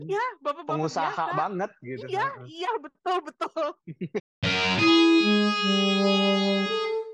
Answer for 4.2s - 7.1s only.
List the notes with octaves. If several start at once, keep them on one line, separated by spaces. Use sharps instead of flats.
F#2 A#4
E4 G#4
G#3
G3
A4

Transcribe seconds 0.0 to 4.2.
Iya, bapak-bapak pengusaha biasa. banget gitu. Iya, iya betul betul.